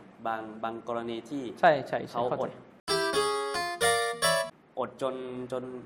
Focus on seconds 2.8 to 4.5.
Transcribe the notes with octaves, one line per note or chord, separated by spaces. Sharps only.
E4 G4
C#4 G#4
F4
A#4 D5 F5 A#5
C#5 D5 E5 B5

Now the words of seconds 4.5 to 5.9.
อดจนจน